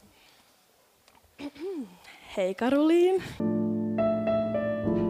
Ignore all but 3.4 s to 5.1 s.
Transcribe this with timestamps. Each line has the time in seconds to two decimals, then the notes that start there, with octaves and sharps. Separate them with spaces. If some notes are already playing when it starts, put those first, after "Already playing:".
Already playing: A2 F3 A3 D4 D5
3.98 E5
4.27 E5
4.54 D5
4.83 G#1 G#2 F3 A3 E4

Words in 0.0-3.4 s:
Hei Karuliin.